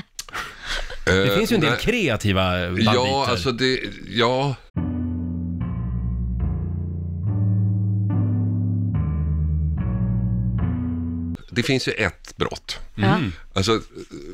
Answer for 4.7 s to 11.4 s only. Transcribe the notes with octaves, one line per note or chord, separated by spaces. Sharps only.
F2 F3 B3 D4
B1 A#2 F3
F2 D3 G#3
G#2 F#3 D4
G#2 F3 B3 D4
D#2 D3 G#3
A#1 G#2 F#3
F2 F3 B3